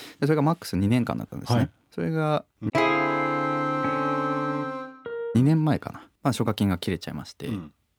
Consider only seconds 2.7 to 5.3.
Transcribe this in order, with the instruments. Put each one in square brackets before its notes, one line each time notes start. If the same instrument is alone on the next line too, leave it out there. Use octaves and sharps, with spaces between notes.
[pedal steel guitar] D3 F5 [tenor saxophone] C4 [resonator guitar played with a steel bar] E4 G#4
[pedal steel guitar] D3 C#4
A#4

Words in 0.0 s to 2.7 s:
それがマックス2年間だったんですね、はい。それがうん。